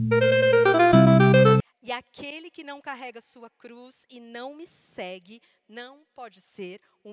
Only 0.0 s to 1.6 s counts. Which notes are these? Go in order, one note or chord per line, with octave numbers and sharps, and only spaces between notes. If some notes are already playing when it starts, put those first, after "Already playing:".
Already playing: A#2 A3
A#4
C5
C5
C5
A#4
G4
E4
F4
C3 G3 C4 E4
E4
G4
C5
A4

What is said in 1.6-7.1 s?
E aquele que não carrega sua cruz e não me segue, não pode ser o